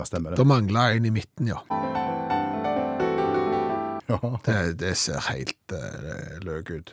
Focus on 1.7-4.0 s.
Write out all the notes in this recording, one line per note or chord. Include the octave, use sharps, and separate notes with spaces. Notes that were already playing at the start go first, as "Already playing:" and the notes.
Already playing: G2 E3 A3 C4 G5 A5 B5
C4
F#5 A5
E3
G2 F#5 A5
A3
D5 F#5
C4
E3 F#4 A4
G4
G2
F#4
A3
G4
E4 G4